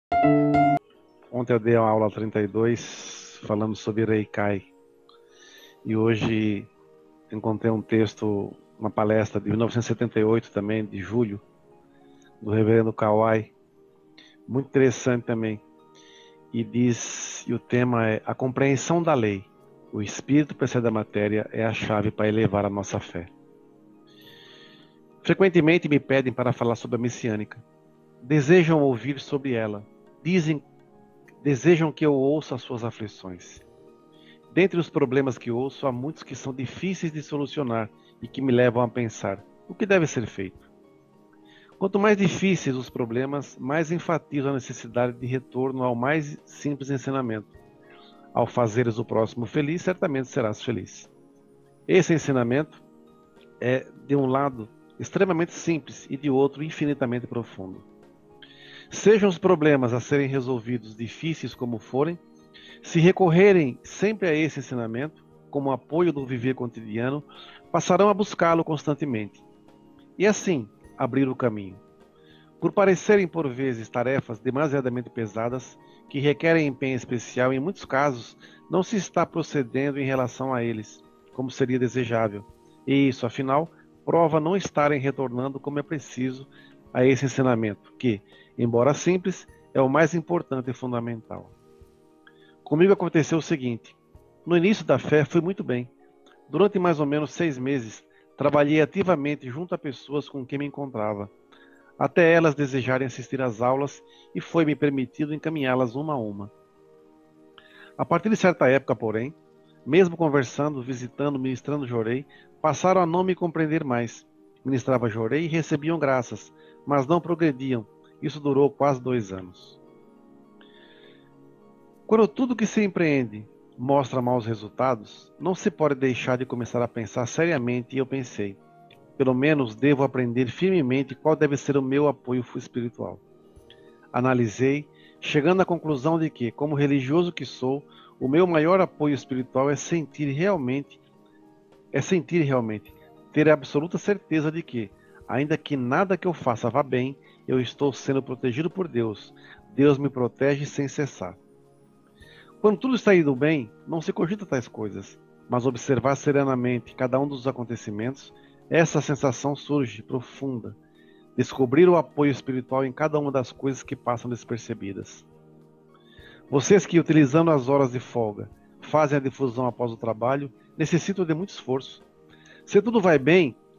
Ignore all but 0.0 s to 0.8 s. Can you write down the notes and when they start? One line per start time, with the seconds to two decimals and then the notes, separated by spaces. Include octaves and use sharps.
0.12 F5
0.23 D3 E5
0.54 F5